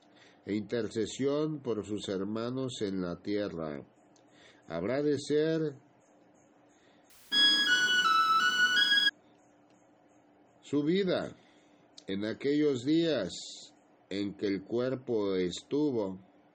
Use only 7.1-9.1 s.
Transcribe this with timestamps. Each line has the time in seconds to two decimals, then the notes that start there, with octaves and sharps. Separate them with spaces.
7.33 G#6
7.69 F#6
8.05 E6
8.40 F#6
8.77 G#6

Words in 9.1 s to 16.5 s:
su vida en aquellos días en que el cuerpo estuvo,